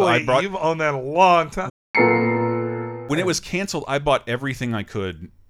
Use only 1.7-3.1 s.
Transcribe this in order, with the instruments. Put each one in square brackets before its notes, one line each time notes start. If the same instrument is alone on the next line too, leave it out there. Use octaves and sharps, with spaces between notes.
[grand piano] A#2 B3 A4 A#5 C7 C#7